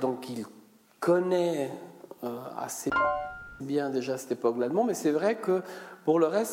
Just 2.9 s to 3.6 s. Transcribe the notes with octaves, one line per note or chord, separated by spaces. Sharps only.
D5 F#5 C6 F6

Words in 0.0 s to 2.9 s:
donc il connaît euh, assez